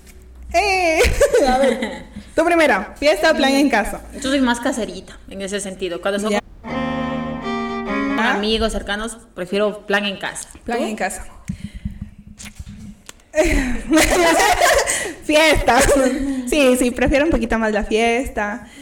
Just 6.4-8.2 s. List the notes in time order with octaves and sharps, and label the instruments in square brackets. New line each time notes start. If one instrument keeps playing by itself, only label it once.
[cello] D#2 C4
A#3 G4
G#3 C#4